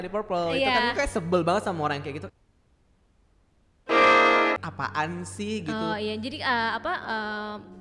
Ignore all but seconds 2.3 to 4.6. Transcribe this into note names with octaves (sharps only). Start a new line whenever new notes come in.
A#3 D4 E4 G#4 A#4 C5 D#5 D6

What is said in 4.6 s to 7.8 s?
Apaan sih gitu? Oh iya, jadi eh, apa eh,